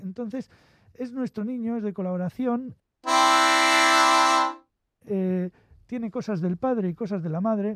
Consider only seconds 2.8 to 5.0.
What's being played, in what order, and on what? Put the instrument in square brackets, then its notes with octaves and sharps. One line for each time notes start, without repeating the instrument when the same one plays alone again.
[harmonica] C4 D4 E4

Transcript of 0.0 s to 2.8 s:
Entonces, es nuestro niño, es de colaboración.